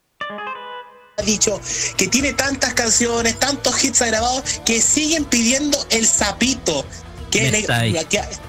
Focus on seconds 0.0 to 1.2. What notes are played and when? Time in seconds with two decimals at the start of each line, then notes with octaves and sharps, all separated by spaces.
0.21 D5
0.30 G#3
0.38 G#4
0.47 C5
0.55 B4